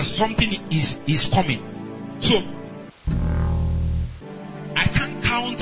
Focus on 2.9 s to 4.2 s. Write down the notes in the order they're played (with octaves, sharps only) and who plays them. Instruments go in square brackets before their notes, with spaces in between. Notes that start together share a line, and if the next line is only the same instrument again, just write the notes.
[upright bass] D#1 E3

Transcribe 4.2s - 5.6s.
I can't count